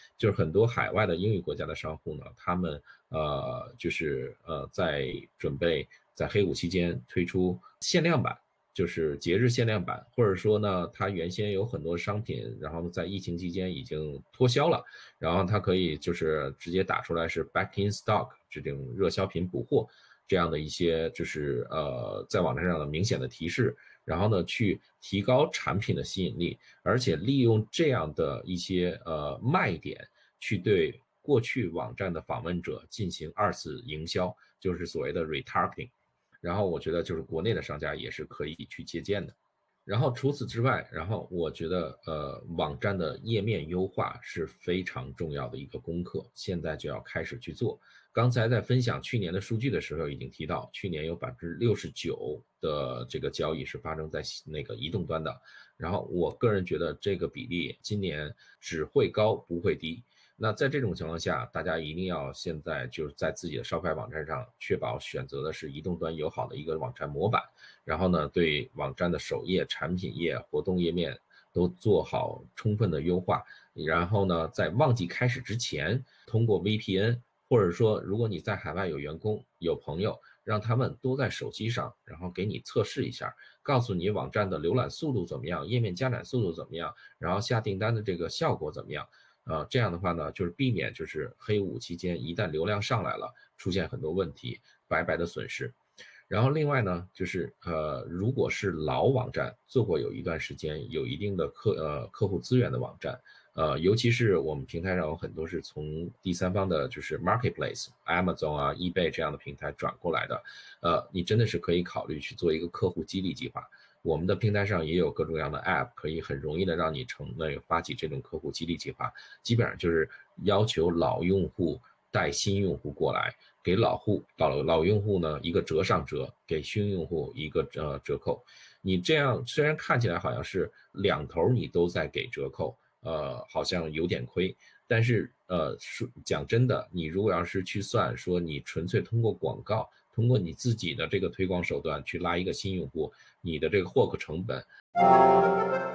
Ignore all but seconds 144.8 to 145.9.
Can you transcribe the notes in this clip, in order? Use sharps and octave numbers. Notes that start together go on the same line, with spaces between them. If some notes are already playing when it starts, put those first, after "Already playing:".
F2 C3 F#3 C4 F5
C#5
A#4
A4
C5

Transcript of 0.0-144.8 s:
就是很多海外的英语国家的商户呢，他们呃就是呃在准备。在黑五期间推出限量版。就是节日限量版，或者说呢，它原先有很多商品，然后在疫情期间已经脱销了，然后它可以就是直接打出来是 back in stock 这种热销品补货 这样的一些就是呃在网站上的明显的提示，然后呢去提高产品的吸引力，而且利用这样的一些呃卖点 去对过去网站的访问者进行二次营销，就是所谓的 retargeting。然后我觉得就是国内的商家也是可以去借鉴的，然后除此之外，然后我觉得呃网站的页面优化是非常重要的一个功课，现在就要开始去做。刚才在分享去年的数据的时候已经提到，去年有百分之六十九的这个交易是发生在那个移动端的，然后我个人觉得这个比例今年只会高不会低。那在这种情况下，大家一定要现在就是在自己的烧牌网站上确保选择的是移动端友好的一个网站模板，然后呢，对网站的首页、产品页、活动页面 都做好充分的优化，然后呢，在旺季开始之前，通过 VPN，或者说如果你在海外有员工、有朋友，让他们都在手机上，然后给你测试一下，告诉你网站的浏览速度怎么样，页面加载速度怎么样，然后下订单的这个效果怎么样。呃，这样的话呢，就是避免就是黑五期间一旦流量上来了，出现很多问题，白白的损失。然后另外呢，就是呃，如果是老网站做过有一段时间有一定的客呃客户资源的网站，呃，尤其是我们平台上有很多是从第三方的，就是 marketplace、Amazon 啊、eBay 这样的平台转过来的，呃，你真的是可以考虑去做一个客户激励计划。我们的平台上也有各种各样的 App，可以很容易的让你成那个发起这种客户激励计划。基本上就是要求老用户带新用户过来，给老户老老用户呢一个折上折，给新用户一个呃折扣。你这样虽然看起来好像是两头你都在给折扣，呃，好像有点亏。但是呃说讲真的，你如果要是去算说你纯粹通过广告。通过你自己的这个推广手段去拉一个新用户，你的这个获客成本